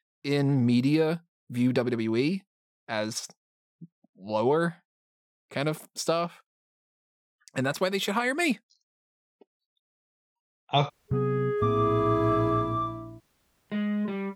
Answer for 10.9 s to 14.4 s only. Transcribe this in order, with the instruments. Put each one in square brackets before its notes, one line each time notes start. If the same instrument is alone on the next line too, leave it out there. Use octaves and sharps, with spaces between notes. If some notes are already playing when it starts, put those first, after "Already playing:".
[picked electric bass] C3 F#3 B3 [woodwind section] G#4
[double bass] A#1 E4 [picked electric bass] A2 A#3 C4 [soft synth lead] D6
[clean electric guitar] G#3
G3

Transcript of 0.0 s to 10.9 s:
in media view WWE as lower kind of stuff. And that's why they should hire me. I'll